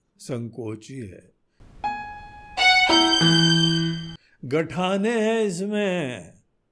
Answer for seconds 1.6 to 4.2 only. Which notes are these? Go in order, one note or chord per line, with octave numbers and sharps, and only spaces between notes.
G#5
F#5
E4 A#5 G6
E3